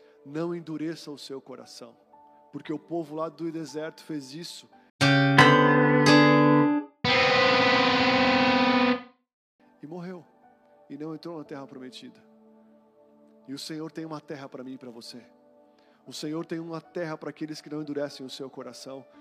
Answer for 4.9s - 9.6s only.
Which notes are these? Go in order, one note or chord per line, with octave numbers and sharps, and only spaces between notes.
C#3 G4
D3 B3 C5 B5
D4 G#4
B3 C4